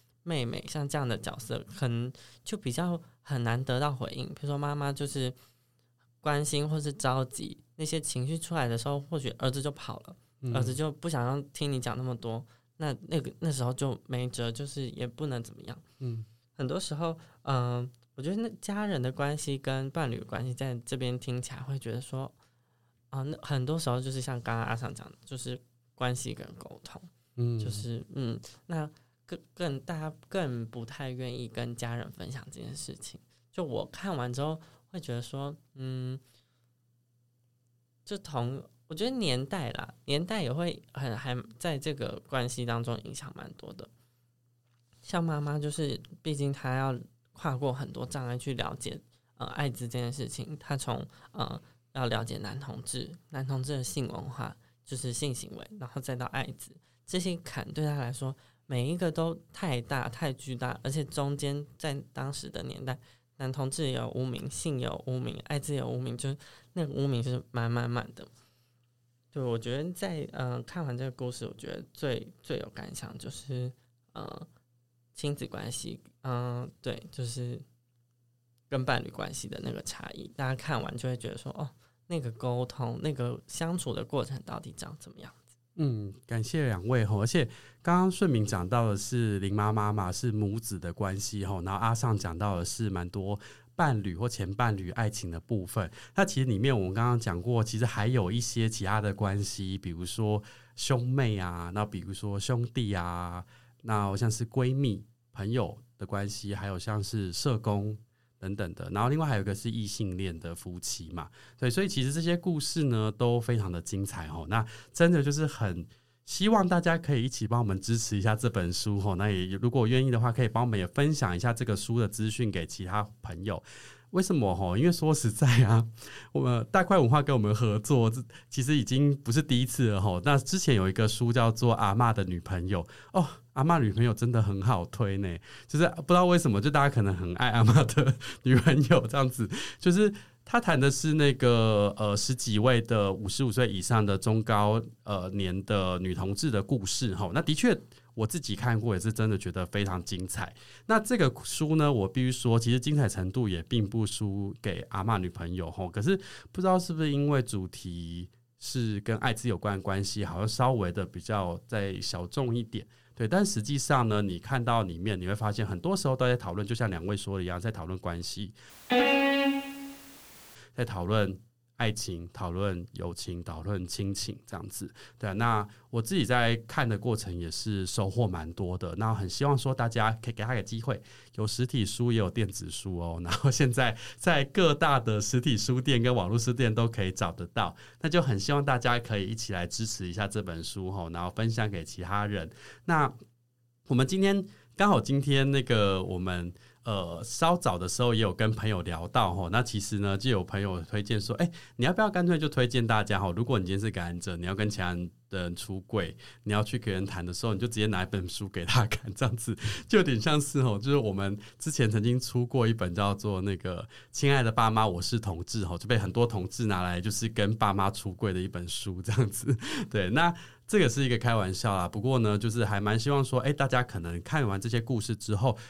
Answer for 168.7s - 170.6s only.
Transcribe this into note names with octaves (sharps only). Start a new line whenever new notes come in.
B3
C#4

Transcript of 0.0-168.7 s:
妹妹，像这样的角色，可能就比较很难得到回应。比如说，妈妈就是关心或是着急，那些情绪出来的时候，或许儿子就跑了，嗯、儿子就不想要听你讲那么多。那那个那时候就没辙，就是也不能怎么样。嗯，很多时候，嗯、呃，我觉得那家人的关系跟伴侣关系在这边听起来会觉得说，啊、呃，那很多时候就是像刚刚阿尚讲的，就是关系跟沟通，嗯，就是嗯，那更更大家更不太愿意跟家人分享这件事情。就我看完之后会觉得说，嗯，就同。我觉得年代啦，年代也会很还在这个关系当中影响蛮多的。像妈妈，就是毕竟她要跨过很多障碍去了解呃艾滋这件事情。她从呃要了解男同志，男同志的性文化就是性行为，然后再到艾滋这些坎，对她来说每一个都太大太巨大，而且中间在当时的年代，男同志有污名，性有污名，艾滋也有污名，就是那个污名是满满满的。对，我觉得在嗯、呃、看完这个故事，我觉得最最有感想就是呃亲子关系，嗯、对，就是跟伴侣关系的那个差异。大家看完就会觉得说，哦，那个沟通、那个相处的过程到底长怎么样？嗯，感谢两位吼，而且刚刚顺明讲到的是林妈妈嘛，是母子的关系吼，然后阿尚讲到的是蛮多。伴侣或前伴侣爱情的部分，那其实里面我们刚刚讲过，其实还有一些其他的关系，比如说兄妹啊，那比如说兄弟啊，那像是闺蜜、朋友的关系，还有像是社工等等的，然后另外还有一个是异性恋的夫妻嘛，对，所以其实这些故事呢都非常的精彩哦，那真的就是很。希望大家可以一起帮我们支持一下这本书哈，那也如果愿意的话，可以帮我们也分享一下这个书的资讯给其他朋友。为什么哈？因为说实在啊，我们大块文化跟我们合作，这其实已经不是第一次了哈。那之前有一个书叫做《阿嬷的女朋友》哦，阿嬷女朋友真的很好推呢，就是不知道为什么，就大家可能很爱阿嬷的女朋友这样子，就是。他谈的是那个呃十几位的五十五岁以上的中高呃年的女同志的故事哈，那的确我自己看过也是真的觉得非常精彩。那这个书呢，我必须说，其实精彩程度也并不输给阿嬷女朋友哈。可是不知道是不是因为主题是跟艾滋有关的关系，好像稍微的比较再小众一点。对，但实际上呢，你看到里面你会发现，很多时候都在讨论，就像两位说的一样，在讨论关系，